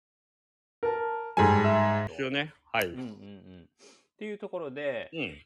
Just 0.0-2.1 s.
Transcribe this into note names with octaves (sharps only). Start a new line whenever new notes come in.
A#4 A5
G#2 G3 A4 G#5
E5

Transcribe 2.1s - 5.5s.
ですよね。はい。うんうんうん。っていうところで、うん。